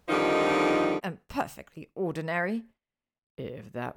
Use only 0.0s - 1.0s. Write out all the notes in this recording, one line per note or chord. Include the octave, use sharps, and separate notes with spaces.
F2 D3 D#3 F3 G3 D#4